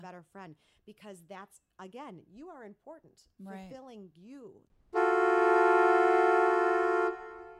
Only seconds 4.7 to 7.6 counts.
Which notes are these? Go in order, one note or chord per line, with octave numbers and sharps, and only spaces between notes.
F4 F#4 A4